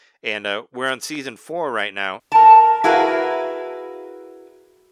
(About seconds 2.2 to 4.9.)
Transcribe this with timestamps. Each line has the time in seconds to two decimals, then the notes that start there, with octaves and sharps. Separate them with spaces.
2.32 A#4 A5
2.84 E4 F#4 G#4 A#4 B4 F5